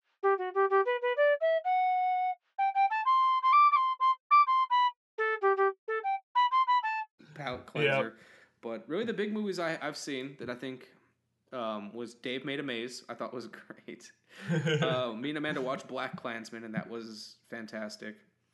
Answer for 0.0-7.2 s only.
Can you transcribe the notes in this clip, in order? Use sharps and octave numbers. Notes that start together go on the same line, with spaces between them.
G4
F#4
G4
G4
B4
B4
D5
E5
F#5
G5
G5
A5
C6
C6
D6
D6
C6
C6
D6
C6
B5
A4
G4
G4
A4
G5
B5
C6
B5
A5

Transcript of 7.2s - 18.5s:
palate cleanser. But really, the big movies I, I've seen that I think um, was Dave Made a Maze. I thought was great. uh, me and Amanda watched BlacKkKlansman, and that was fantastic.